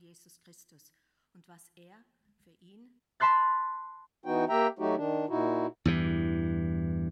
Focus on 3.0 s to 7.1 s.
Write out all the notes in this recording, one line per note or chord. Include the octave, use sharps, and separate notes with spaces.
A5 B5 C6 F#6 A6
E3 B3 D#4 F#4 G5
A#3 G4 E5 G5 A#5
F#3 A3 D#4 F#4 G4
D#3 D4
A#2 D#4 E4 F#4
E2 G2 E3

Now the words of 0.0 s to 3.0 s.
Jesus Christus und was er für ihn,